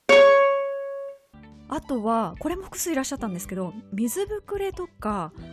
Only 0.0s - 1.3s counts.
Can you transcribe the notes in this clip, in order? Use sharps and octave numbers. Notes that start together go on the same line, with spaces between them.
C#5 C#6